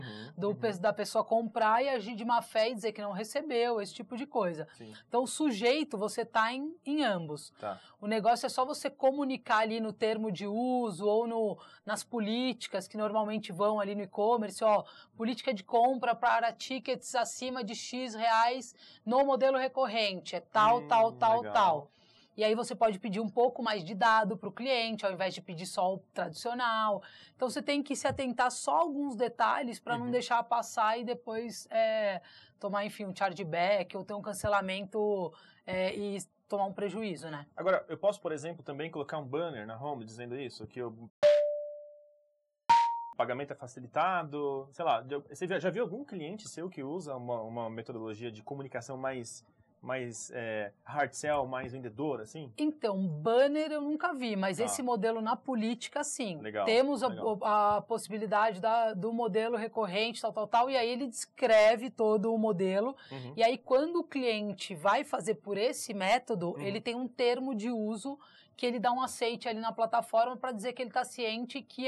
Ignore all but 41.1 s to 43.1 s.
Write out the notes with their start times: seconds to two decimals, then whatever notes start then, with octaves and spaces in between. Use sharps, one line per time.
41.23 D5
42.70 A#5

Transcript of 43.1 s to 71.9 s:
pagamento é facilitado, sei lá, já- você já- já viu algum cliente seu que usa uma, uma metodologia de comunicação mais, mais é, hard sell, mais vendedor, assim? Então, banner eu nunca vi, mas Tá. esse modelo na política, sim. Legal, Temos a, legal. a possibilidade da- do modelo recorrente, tal, tal, tal, e aí ele descreve todo o modelo. Uhum. E aí, quando o cliente vai fazer por esse método, Uhum. ele tem um termo de uso que ele dá um aceite ali na plataforma para dizer que ele está ciente que